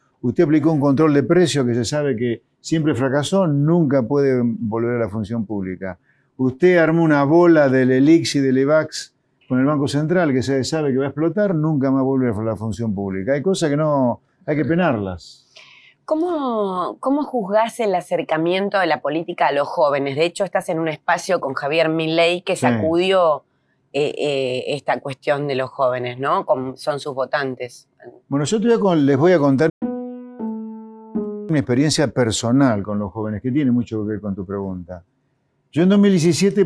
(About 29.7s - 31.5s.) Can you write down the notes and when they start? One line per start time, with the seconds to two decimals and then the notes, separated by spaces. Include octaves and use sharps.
29.82 B3
30.39 A3
31.15 G#3